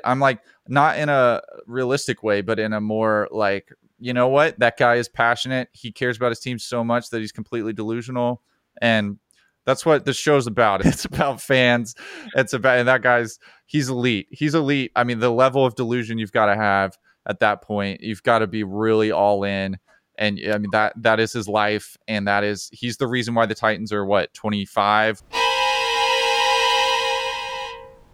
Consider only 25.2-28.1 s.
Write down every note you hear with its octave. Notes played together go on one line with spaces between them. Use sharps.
A#4 C5 G#5 A#5 B5